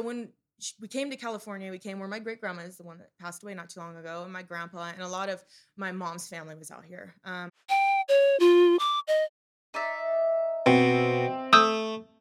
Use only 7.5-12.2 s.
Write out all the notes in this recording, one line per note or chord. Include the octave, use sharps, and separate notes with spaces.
G5
C#5
F4
D6
D#5
D#4 D5 E5
B2 C4
A3 D#6 E6 G6